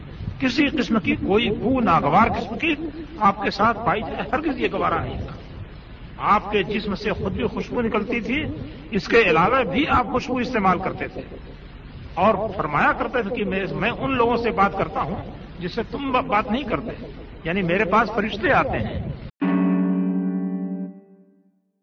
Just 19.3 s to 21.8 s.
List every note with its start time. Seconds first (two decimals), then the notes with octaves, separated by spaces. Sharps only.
19.42 F#3 G3 A3 C#4 D4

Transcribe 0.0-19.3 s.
کسی قسم کی کوئی بو ناگوار قسم کی آپ کے ساتھ پائی جائے ہر کسی گوارا نہیں تھا۔ آپ کے جسم سے خود بھی خوشبو نکلتی تھی، اس کے علاوہ بھی آپ خوشبو استعمال کرتے تھے۔ اور فرمایا کرتے تھے کہ میں ان لوگوں سے بات کرتا ہوں جس سے تم بات نہیں کرتے۔ یعنی میرے پاس فرشتے آتے ہیں۔